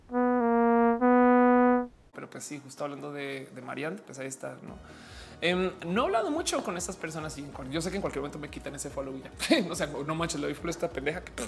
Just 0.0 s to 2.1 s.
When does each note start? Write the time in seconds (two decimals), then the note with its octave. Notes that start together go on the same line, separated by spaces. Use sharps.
0.12 B3
0.41 A#3
1.02 B3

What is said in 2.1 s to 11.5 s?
Pero pues sí, justo hablando de, de Marianne, pues ahí está, no? Em, no he hablado mucho con estas personas y yo sé que en cualquier momento me quitan ese follow y ya. no sé, no manches, lo doy esta pendeja que